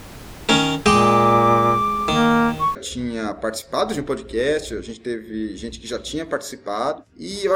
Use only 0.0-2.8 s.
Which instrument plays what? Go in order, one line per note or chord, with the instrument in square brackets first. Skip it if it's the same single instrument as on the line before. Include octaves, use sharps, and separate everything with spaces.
[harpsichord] D#3 C#4 A#4
[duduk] A#2 [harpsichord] G#3 D#5 G5 [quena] D6
[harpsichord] D#3 [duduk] A#3
[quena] C#6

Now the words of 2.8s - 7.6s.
tinha participado de um podcast, a gente teve gente que já tinha participado, e eu